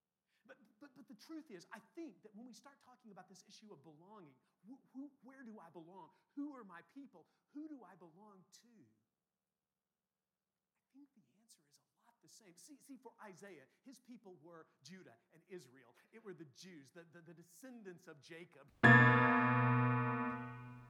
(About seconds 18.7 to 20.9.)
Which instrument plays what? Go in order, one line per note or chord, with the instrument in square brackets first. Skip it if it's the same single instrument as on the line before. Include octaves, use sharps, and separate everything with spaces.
[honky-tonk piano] B2 A#3 G#6 A6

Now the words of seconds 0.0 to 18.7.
But, but, but the truth is, I think that when we start talking about this issue of belonging, who, where do I belong? Who are my people? Who do I belong to? I think the answer is a the same. See, see for Isaiah, his people were Judah and Israel. It were the Jews, the, the, the descendants of Jacob.